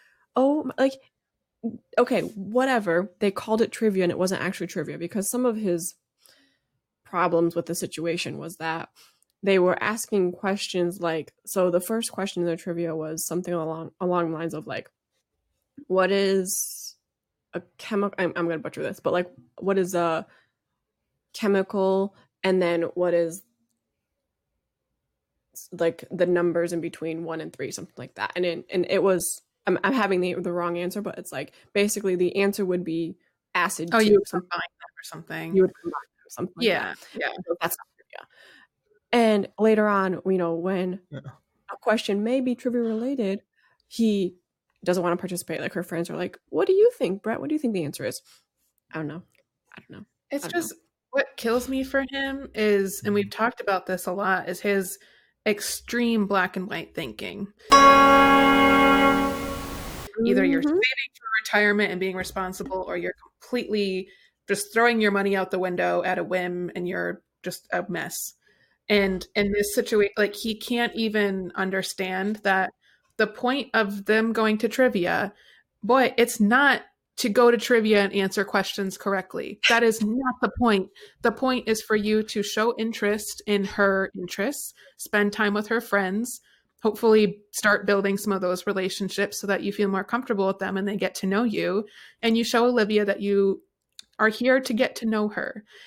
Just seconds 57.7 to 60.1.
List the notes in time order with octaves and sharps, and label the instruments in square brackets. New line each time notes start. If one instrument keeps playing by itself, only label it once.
[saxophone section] G3 A#3 C#4 [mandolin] C#5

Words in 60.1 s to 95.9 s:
Either you're Mhm. saving for retirement and being responsible, or you're completely just throwing your money out the window at a whim and you're just a mess. And in this situation, like he can't even understand that the point of them going to trivia, boy, it's not to go to trivia and answer questions correctly. That is not the point. The point is for you to show interest in her interests, spend time with her friends, hopefully start building some of those relationships so that you feel more comfortable with them and they get to know you. And you show Olivia that you are here to get to know her.